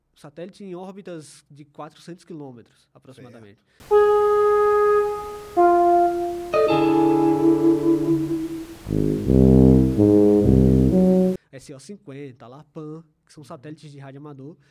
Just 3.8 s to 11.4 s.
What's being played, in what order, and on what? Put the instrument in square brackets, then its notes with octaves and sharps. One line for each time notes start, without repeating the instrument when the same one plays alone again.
[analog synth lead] G#4
F4
[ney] A4 [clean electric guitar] D5 D#5
[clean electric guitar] D3 G#4 A4 [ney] E4
[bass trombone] G#1
C2
G#2
C2
F#3